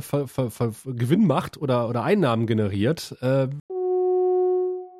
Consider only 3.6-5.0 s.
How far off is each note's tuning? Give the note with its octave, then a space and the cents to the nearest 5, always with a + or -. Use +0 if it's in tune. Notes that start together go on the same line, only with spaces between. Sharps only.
F#4 -20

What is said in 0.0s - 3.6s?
ver, ver, ver, Gewinn macht oder, oder Einnahmen generiert, äh,